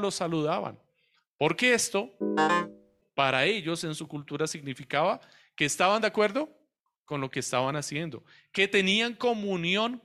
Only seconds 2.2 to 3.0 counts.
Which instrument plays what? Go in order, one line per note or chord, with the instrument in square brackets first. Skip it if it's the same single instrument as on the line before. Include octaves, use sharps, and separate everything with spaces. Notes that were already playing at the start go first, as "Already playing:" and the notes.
Already playing: [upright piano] G#3 D#4 F#4 B4 D5
[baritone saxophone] D#3
F3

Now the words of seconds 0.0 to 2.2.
los saludaban. Porque esto,